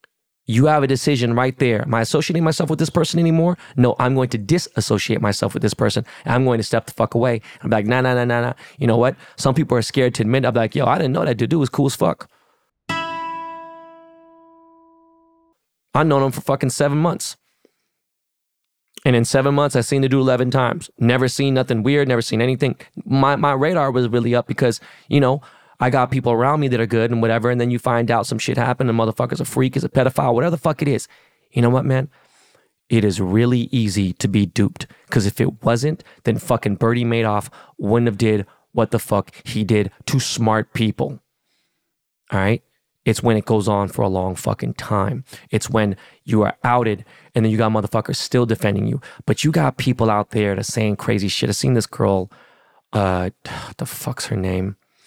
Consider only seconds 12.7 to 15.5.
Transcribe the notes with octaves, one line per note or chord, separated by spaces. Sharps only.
E4 E5 B5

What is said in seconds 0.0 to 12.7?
you have a decision right there. Am I associating myself with this person anymore? No, I'm going to disassociate myself with this person. I'm going to step the fuck away. I'm like, nah, nah, nah, nah, nah. You know what? Some people are scared to admit. I'm like, yo, I didn't know that dude was cool as fuck.